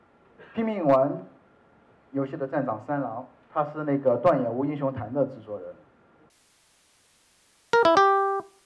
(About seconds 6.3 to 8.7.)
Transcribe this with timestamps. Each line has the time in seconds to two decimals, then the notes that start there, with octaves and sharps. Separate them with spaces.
7.73 A#4
7.85 E4
7.97 G4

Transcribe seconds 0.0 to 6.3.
拼命玩游戏的站长三郎，他是那个断野无英雄坛的制作人。